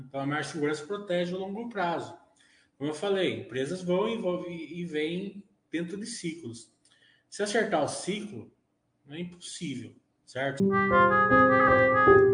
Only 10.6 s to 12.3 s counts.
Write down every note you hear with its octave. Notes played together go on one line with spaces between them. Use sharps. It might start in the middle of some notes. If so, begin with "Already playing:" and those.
Already playing: G3
G4
F4 C5
G#4
C4 G#4
G4
G#4
G4 C5
G#4
G4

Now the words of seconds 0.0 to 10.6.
Então a maior segurança protege o longo prazo. Como eu falei, empresas vão e, e vêm dentro de ciclos. Se acertar o ciclo, é impossível, certo?